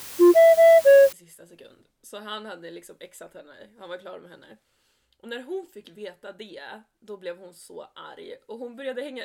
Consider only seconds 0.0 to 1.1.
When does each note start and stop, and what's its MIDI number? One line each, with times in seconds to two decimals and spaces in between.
0.20 0.30 65
0.35 0.52 76
0.57 0.78 76
0.85 1.04 73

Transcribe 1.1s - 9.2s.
sista sekund. Så han hade liksom exat henne, han var klar med henne. Och när hon fick veta det, då blev hon så arg. Och hon började hänga